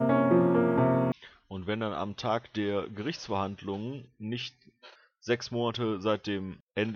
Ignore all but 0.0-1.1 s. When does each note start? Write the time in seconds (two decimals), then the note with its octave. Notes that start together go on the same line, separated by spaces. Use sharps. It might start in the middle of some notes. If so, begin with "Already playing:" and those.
Already playing: C3 A#3
0.09 C#4
0.31 F3
0.54 A#3
0.77 C3